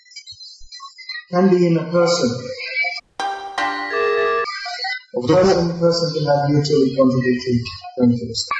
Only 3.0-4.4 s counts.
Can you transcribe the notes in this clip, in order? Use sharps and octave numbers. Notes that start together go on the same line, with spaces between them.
G4
D4 F4 G4 A#6 B6
G#4 A#4 E5 D6 G#6 A6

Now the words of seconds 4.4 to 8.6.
A person, person can have mutually contradictory characteristics.